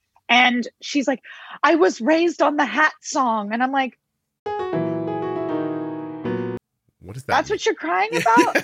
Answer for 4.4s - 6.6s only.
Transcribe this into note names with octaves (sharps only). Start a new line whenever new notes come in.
G#4
F#4
A#2 E3 F#3 E4
G#4
F#4
E4
D#3 D#4
A#2 F#3 B3